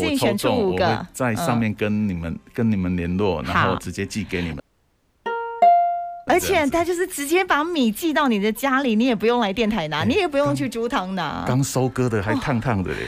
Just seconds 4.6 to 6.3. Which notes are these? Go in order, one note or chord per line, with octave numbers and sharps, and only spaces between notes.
A#4
F5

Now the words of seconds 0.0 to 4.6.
自己选出五个，在上面跟你们跟你们联络，然后直接寄给你们。